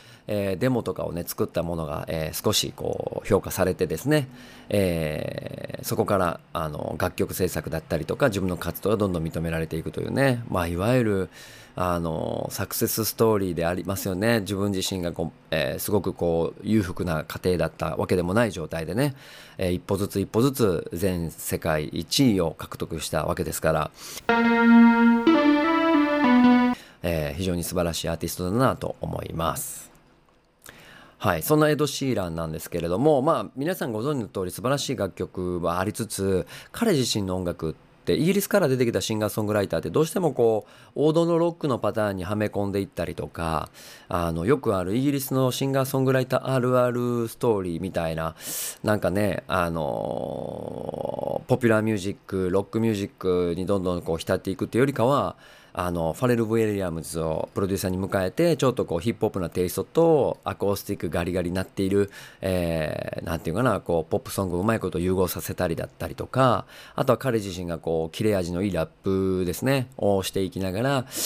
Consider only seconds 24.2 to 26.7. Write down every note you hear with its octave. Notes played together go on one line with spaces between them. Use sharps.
A#3
A#3
E4
D4
E4
D4
B3
B3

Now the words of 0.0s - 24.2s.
えー、デモとかをね作ったものが、えー、少しこう評価されてですね、えー、そこからあの楽曲制作だったりとか自分の活動がどんどん認められていくというね、まあ、いわゆるあのサクセスストーリーでありますよね自分自身がこう、えー、すごくこう裕福な家庭だったわけでもない状態でね、えー、一歩ずつ一歩ずつ全世界1位を獲得したわけですから